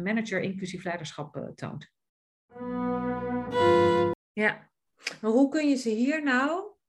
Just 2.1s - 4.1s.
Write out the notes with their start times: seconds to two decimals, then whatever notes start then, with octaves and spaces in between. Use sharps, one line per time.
2.54 B1 B3
3.52 G1 F2 G#2 F4 B4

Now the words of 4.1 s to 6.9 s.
ja. Maar hoe kun je ze hier nou,